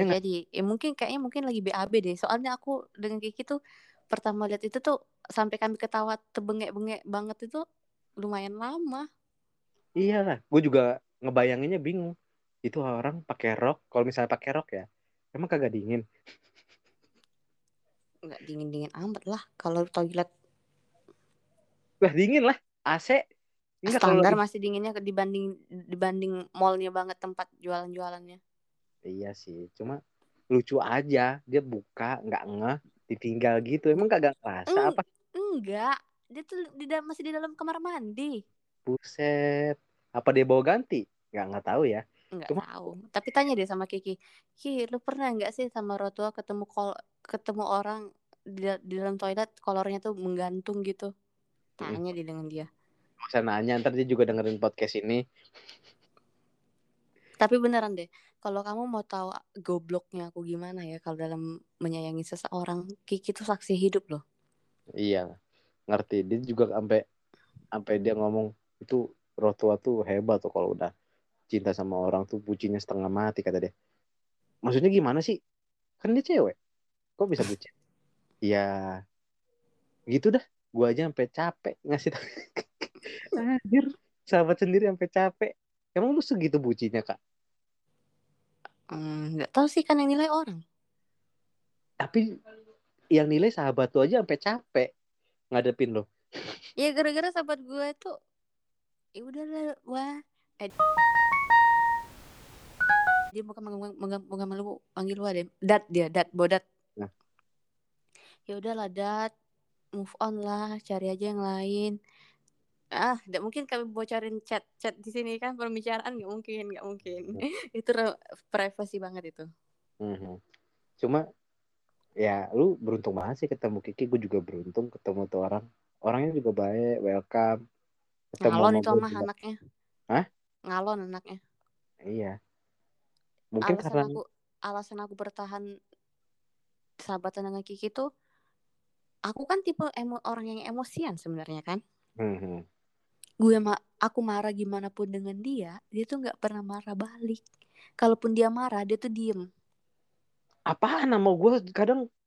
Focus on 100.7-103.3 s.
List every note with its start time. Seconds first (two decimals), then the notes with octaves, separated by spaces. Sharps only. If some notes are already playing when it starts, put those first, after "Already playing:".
100.79 D#5 D#6
100.97 A#5 A#6
101.15 A#5 A#6
101.32 C#6 C#7
101.50 A#5 A#6
102.81 F#6
102.89 G#5 G#6
103.07 F#5 F#6